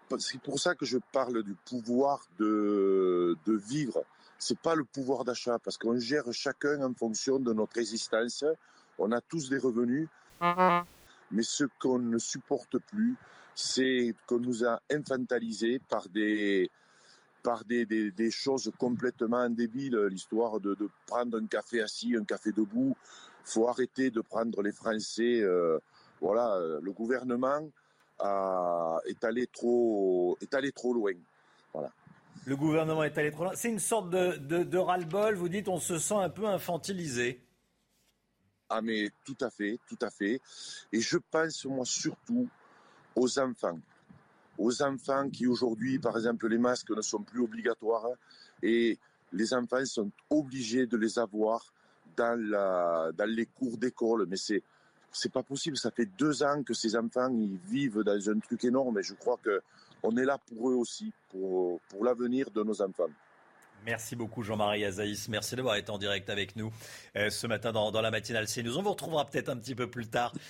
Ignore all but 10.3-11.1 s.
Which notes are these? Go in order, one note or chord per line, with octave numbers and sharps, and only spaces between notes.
F3
F#3
F3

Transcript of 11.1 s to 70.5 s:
mais ce qu'on ne supporte plus, c'est qu'on nous a infantilisés par des par des, des, choses complètement débiles, l'histoire de, de, prendre un café assis, un café debout. Faut arrêter de prendre les Français. Euh, voilà, le gouvernement est allé trop, est allé trop loin. Voilà. Le gouvernement est allé trop loin. C'est une sorte de, de, ras-le-bol. Vous dites, on se sent un peu infantilisé. Ah mais tout à fait, tout à fait. Et je pense moi surtout aux enfants, aux enfants qui aujourd'hui, par exemple, les masques ne sont plus obligatoires et les enfants sont obligés de les avoir dans, la, dans les cours d'école. Mais c'est c'est pas possible. Ça fait deux ans que ces enfants ils vivent dans un truc énorme et je crois que on est là pour eux aussi, pour, pour l'avenir de nos enfants. Merci beaucoup Jean-Marie Azaïs. Merci d'avoir été en direct avec nous euh, ce matin dans, la matinale CNews. On vous retrouvera peut-être un petit peu plus tard